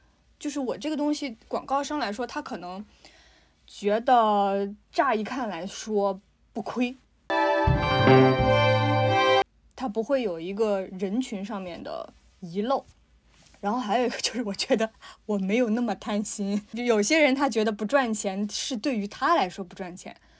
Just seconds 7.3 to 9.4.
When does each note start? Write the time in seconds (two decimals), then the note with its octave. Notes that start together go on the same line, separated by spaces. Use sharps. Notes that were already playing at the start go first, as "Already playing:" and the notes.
Already playing: E4 G4 D5 A5
7.67 D3
7.74 E3 D4 C5 G5
7.82 D3
7.90 C3
7.99 A2
8.07 C3
8.38 A2 D4 C5 G5
9.03 E4 G4 C5 G5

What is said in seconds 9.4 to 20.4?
它不会有一个人群上面的遗漏，然后还有一个就是，我觉得我没有那么贪心。有些人他觉得不赚钱是对于他来说不赚钱，